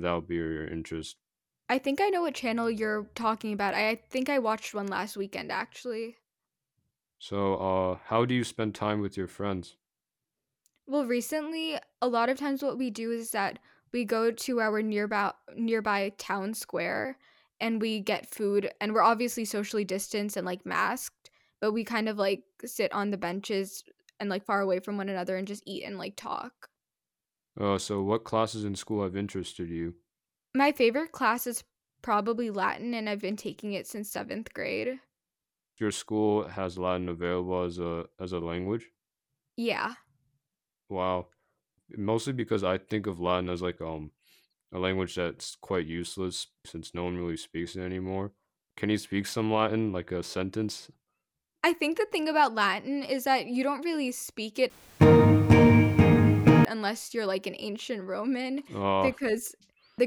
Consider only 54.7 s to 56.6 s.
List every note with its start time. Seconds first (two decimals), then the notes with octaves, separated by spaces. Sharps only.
55.01 G#2 D#3 A#3 D#4 A#4
55.50 G#2 D#3 A#3 D#4 A#4
55.99 G#2 D#3 A#3 D#4 G#4
56.47 D#3 A#3 D#4 G#4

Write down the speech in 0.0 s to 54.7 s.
that would be your interest. I think I know what channel you're talking about. I think I watched one last weekend actually. So, uh, how do you spend time with your friends? Well, recently, a lot of times what we do is that we go to our nearby nearby town square and we get food and we're obviously socially distanced and like masked, but we kind of like sit on the benches and like far away from one another and just eat and like talk. Uh, so what classes in school have interested you? My favorite class is probably Latin and I've been taking it since 7th grade. Your school has Latin available as a as a language? Yeah. Wow. Mostly because I think of Latin as like um a language that's quite useless since no one really speaks it anymore. Can you speak some Latin, like a sentence? I think the thing about Latin is that you don't really speak it